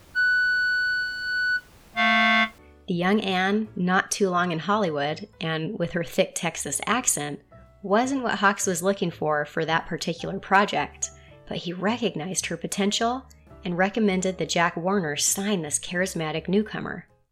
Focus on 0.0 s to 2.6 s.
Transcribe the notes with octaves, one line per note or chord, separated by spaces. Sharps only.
F#6
A3 F5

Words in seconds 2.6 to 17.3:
The young Anne, not too long in Hollywood, and with her thick Texas accent, wasn't what Hawks was looking for for that particular project, but he recognized her potential and recommended that Jack Warner sign this charismatic newcomer.